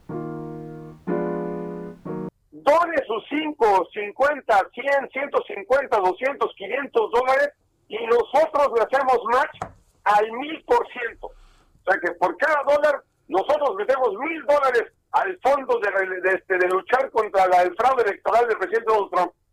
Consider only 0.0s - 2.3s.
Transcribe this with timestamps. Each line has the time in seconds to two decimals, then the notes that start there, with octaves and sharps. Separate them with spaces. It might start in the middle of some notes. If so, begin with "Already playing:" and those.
0.09 D#3 A#3 F4
1.07 F3 G#3 B3 D4 F4
2.05 D#3 F#3 A#3